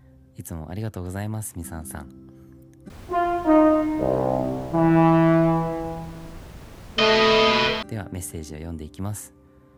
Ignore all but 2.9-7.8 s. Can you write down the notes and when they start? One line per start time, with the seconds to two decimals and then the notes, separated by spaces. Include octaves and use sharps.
3.11 F4
3.46 D#4
3.98 C2
4.72 E3
6.99 A3 B4 D#5